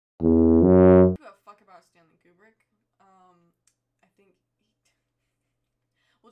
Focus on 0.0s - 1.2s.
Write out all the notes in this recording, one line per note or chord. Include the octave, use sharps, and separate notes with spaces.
E2
F#2